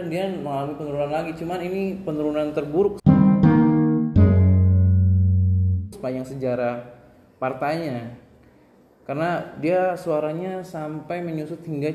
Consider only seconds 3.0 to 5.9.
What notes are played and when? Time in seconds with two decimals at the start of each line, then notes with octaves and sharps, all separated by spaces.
3.06 D#3 G3 C4
3.43 D#3 A#3
4.16 F#2 G#3